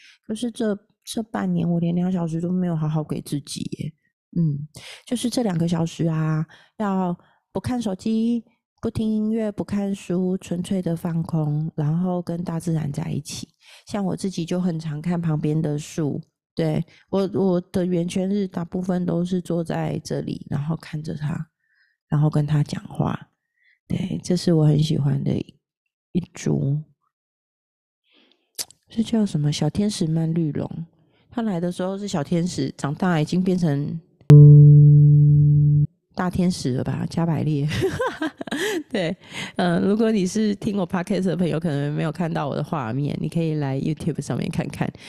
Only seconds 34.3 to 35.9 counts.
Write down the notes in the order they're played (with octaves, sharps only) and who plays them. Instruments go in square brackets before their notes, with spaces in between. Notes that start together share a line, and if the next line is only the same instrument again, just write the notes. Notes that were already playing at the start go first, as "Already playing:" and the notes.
Already playing: [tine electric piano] D3